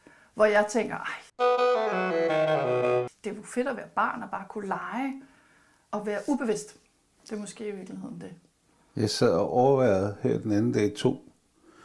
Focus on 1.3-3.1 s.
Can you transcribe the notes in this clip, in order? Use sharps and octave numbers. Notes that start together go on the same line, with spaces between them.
B3
B3
A3
G#3
F#3
E3
D#3
D#3
C#3
B2
B2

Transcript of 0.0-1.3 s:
Hvor jeg tænker, ej,